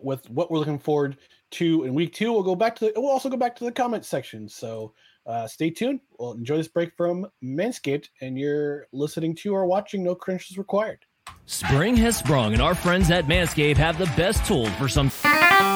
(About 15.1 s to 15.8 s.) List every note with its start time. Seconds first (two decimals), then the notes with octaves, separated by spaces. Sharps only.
15.25 D4
15.33 D#4
15.42 F4
15.51 G4
15.60 G3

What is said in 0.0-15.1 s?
with what we're looking forward to in week two. We'll go back to the. We'll also go back to the comment section. So uh, stay tuned. We'll enjoy this break from Manscaped, and you're listening to or watching No Credentials Required. Spring has sprung, and our friends at Manscaped have the best tools for some